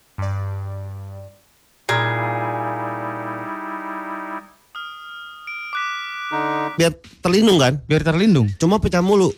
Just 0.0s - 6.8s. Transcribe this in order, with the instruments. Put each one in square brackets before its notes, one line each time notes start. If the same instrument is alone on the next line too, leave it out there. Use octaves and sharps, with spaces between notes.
[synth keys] G2 D5
[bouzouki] A#2 [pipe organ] G3 D#4 E4 [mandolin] G#4
[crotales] D#6 F6
D7
D6 F#6 B6
[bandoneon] D3 D#4